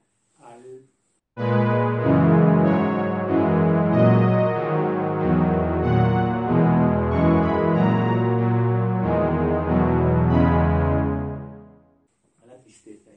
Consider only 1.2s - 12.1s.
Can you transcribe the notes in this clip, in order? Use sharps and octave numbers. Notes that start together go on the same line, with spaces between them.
A#2 G#3 B4
F#2 C#3 E3 G#3
G#2 F#3 C#5
F#2 E3 G#3
A#2 F#3 D#5
G#2 D#3 F#3
E2 D#3 F#3
A#2 F#3 F#5
E2 B2 G#3
F#2 E3 G#3 C#6
B5
A#2 F#3 A#5
A#2 F#3
E2 D#3 G#3
E2 B2 F#3
E2 C#3 G#3 B5